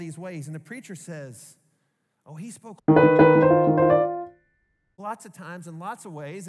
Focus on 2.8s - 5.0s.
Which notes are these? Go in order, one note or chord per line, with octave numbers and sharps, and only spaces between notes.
D#3
B4
D#3
D#3 B4
D#3
C5
F4
D#3
F4 C5
D5